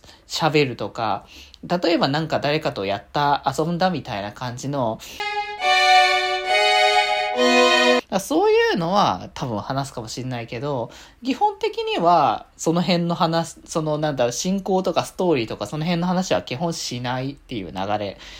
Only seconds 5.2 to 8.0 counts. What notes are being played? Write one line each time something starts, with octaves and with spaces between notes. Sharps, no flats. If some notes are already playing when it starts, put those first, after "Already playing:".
Already playing: G#4
F#4 D5 F#5
G#4 D#5 F#5
B3 F4 B4 D#5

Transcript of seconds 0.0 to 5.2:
喋るとか、例えばなんか誰かとやった、遊んだみたいな感じの、